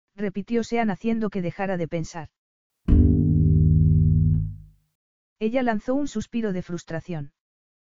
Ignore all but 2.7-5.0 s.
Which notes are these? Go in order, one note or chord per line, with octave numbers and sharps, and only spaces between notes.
G1 D#2